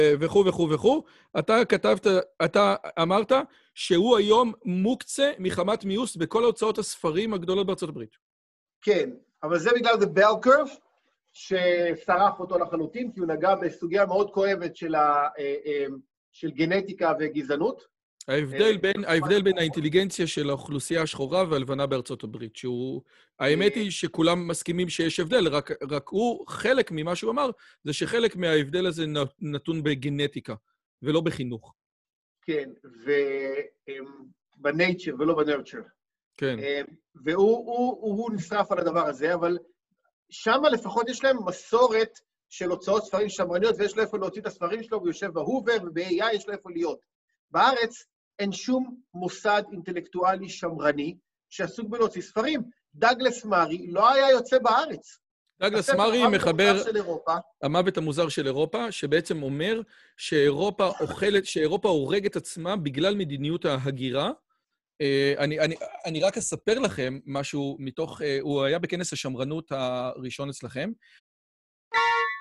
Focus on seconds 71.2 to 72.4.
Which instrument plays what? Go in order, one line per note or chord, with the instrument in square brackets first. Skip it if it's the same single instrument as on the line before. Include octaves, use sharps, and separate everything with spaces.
[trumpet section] A#4 [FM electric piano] C#6 A6 B6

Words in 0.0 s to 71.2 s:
וכו' וכו' וכו', אתה כתבת, אתה אמרת שהוא היום מוקצה מחמת מיוס בכל הוצאות הספרים הגדולות בארצות הברית. כן, אבל זה בגלל the bell curve, ששרף אותו לחלוטין, כי הוא נגע בסוגיה מאוד כואבת של, ה, אה, אה, של גנטיקה וגזענות. ההבדל בין, ההבדל בין האינטליגנציה של האוכלוסייה השחורה והלבנה בארצות הברית, שהוא... האמת היא שכולם מסכימים שיש הבדל, רק, רק הוא, חלק ממה שהוא אמר, זה שחלק מההבדל הזה נתון בגנטיקה, ולא בחינוך. כן, ובנייצ'ר ולא בנרצ'ר. כן. והוא הוא, הוא, הוא נשרף על הדבר הזה, אבל שם לפחות יש להם מסורת של הוצאות ספרים שמרניות, ויש לו איפה להוציא את הספרים שלו, והוא יושב בהובר, וב-AI יש לו איפה להיות. בארץ אין שום מוסד אינטלקטואלי שמרני שעסוק בלהוציא ספרים. דאגלס מארי לא היה יוצא בארץ. דאגלס מארי מחבר המוות המוזר של אירופה, שבעצם אומר שאירופה אוכלת, שאירופה הורגת עצמה בגלל מדיניות ההגירה. אה, אני, אני, אני רק אספר לכם משהו מתוך... אה, הוא היה בכנס השמרנות הראשון אצלכם,